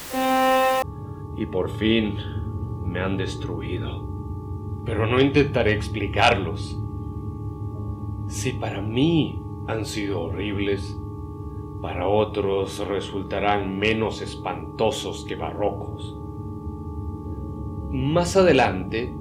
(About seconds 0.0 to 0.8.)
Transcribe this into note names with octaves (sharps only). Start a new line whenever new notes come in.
C4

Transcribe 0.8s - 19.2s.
y por fin me han destruido pero no intentaré explicarlos. Si para mí han sido horribles, para otros resultarán menos espantosos que barrocos. Más adelante,